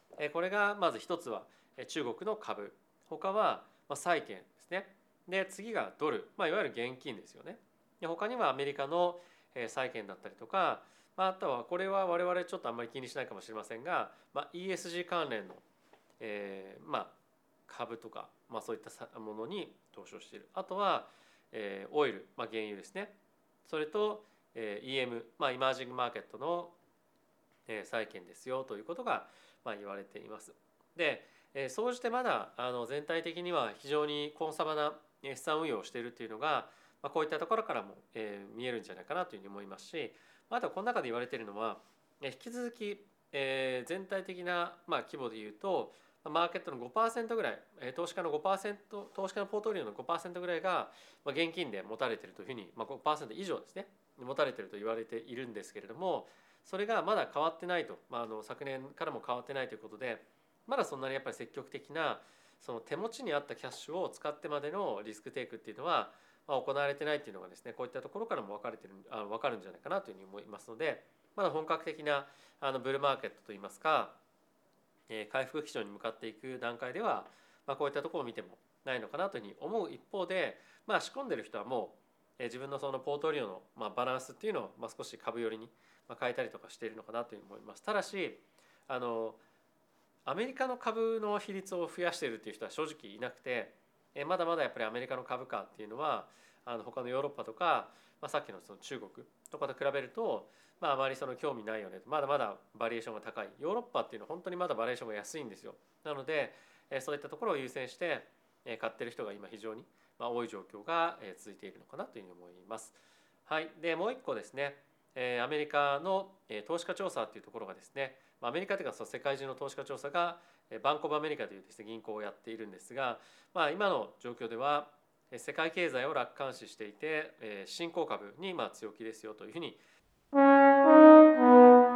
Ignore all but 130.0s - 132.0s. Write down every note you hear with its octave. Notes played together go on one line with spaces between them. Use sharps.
C#4
D#4
B3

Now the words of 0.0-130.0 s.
これがまず一つは中国の株他は債券ですねで次がドル、まあ、いわゆる現金ですよね。で他にはアメリカの債券だったりとか まあとはこれは我々ちょっとあんまり気にしないかもしれませんが、まあ、ESG 関連の、えー、まあ株とか、まあ、そういったものに投資をしている。あとは、えー、オイル、まあ、原油ですね。それと、えー、EM、まあ、イマージングマーケットの え債券ですよということがまあ言われています。で総じてまだあの全体的には非常にコンサバな資産運用をしているというのが、まあ、こういったところからも、えー、見えるんじゃないかなというふうに思いますしあとはこの中で言われているのは 引き続き、えー、全体的な、まあ、規模でいうとマーケットの5%ぐらい 投資家の5%投資家のポートフォリオの5%ぐらいが まあ現金で持たれているというふうに、まあ、5%以上ですね 持たれていると言われているんですけれどもそれがまだ変わってないと、まあ、あの昨年からも変わってないということでまだそんなにやっぱり積極的なその手持ちにあったキャッシュを使ってまでのリスクテイクっていうのは、まあ、行われてないっていうのがですねこういったところからも分かれてるあ分かるんじゃないかなというふうに思いますのでまだ本格的なあのブルーマーケットといいますか、えー、回復基調に向かっていく段階では、まあ、こういったところを見てもないのかなというふうに思う一方で、まあ、仕込んでる人はもう自分のそのポートリオのまあバランスっていうのをまあ少し株寄りに変えたりとかしているのかなというふうに思います。ただしあのアメリカの株の比率を増やしているっていう人は正直いなくてまだまだやっぱりアメリカの株価っていうのはあの他のヨーロッパとか、まあ、さっきのその中国とかと比べると、まあ、あまりその興味ないよねまだまだバリエーションが高い。ヨーロッパっていうのは本当にまだバリエーションが安いんですよ。なのでそういったところを優先して買ってる人が今非常に多い状況が続いているのかなというふうに思います。はい、でもう一個ですね。アメリカの投資家調査っていうところがですねアメリカというか世界中の投資家調査がバンコブアメリカというですね銀行をやっているんですが、まあ、今の状況では世界経済を楽観視していて新興株にまあ強気ですよというふうに